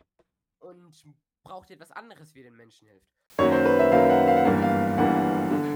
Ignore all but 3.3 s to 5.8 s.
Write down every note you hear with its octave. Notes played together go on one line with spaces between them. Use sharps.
F#2 D#3 F#3 A#3 C#5
C5
B4
E5
F#2 D#3 F#3 A#3 F5
F#5
F5
F#5
G1 G2 E3 G3 A#3 F5
F5
G1 G2 E3 G3 A#3 F#5
D3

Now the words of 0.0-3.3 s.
und braucht etwas anderes, wie den Menschen hilft.